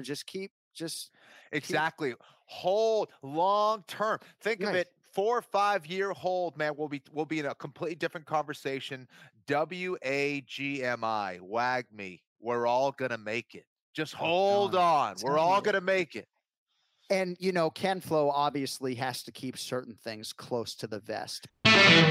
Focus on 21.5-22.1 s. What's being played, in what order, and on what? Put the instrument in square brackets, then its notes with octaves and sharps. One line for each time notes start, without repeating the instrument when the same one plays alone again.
[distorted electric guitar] A3
G3
E3